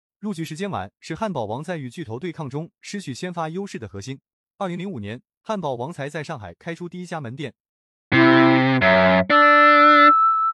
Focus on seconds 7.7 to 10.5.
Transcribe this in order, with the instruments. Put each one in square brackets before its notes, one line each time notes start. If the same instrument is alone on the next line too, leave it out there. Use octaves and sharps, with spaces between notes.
[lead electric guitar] C3 [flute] E4
[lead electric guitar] F#2 [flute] E5
[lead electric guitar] D4 [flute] E6